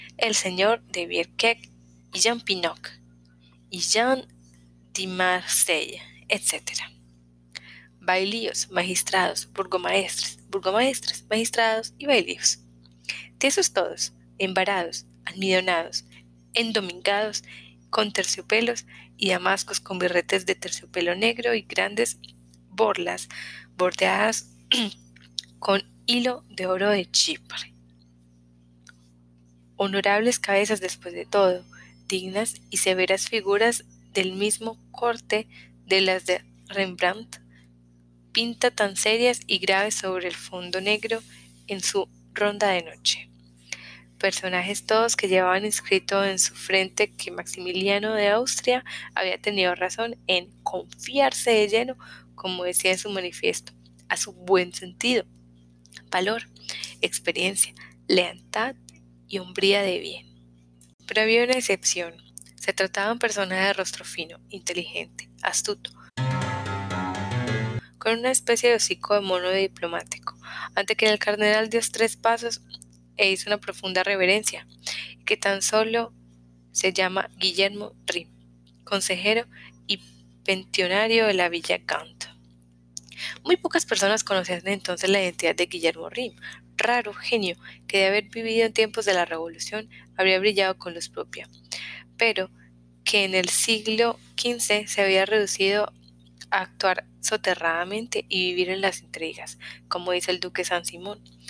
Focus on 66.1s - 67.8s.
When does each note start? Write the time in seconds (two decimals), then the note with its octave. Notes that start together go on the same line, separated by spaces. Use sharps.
66.17 C3
66.31 F#2
66.41 G2
66.66 G2
66.90 F#2
67.15 G2
67.31 B2
67.47 A2